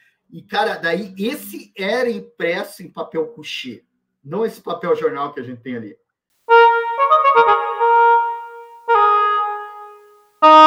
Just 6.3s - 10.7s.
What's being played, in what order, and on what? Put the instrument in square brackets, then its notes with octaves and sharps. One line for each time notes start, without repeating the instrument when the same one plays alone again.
[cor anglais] A#4
C#5
D#5
C#5
A#4
G#4
A#4
A#4
G#4
D#4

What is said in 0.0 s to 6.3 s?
E, cara, daí esse era impresso em papel couché, não esse papel jornal que a gente tem ali.